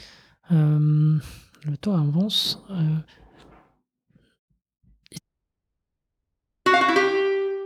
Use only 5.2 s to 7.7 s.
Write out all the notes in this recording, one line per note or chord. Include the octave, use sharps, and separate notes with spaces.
F#4
F5
F#4
E4
G4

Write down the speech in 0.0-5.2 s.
le temps avance. il